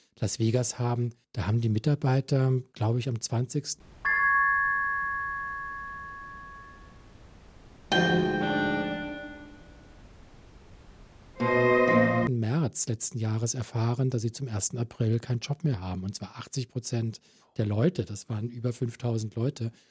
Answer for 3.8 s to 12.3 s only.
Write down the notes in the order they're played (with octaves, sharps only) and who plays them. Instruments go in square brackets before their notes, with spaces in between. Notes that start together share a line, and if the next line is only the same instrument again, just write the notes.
[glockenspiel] C#6 G#6 A6 C7
[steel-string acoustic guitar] D2 F3 F#4 [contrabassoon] G#2 [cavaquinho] G5
[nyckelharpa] D4
[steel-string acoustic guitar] B2 [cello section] C5 D#5
[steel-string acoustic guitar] A#2 F3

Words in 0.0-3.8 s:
Las Vegas haben. Da haben die Mitarbeiter, glaube ich, am 20.